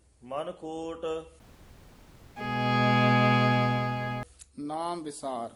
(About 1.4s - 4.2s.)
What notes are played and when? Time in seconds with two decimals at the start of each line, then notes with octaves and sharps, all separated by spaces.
2.41 B2 G#3 G#4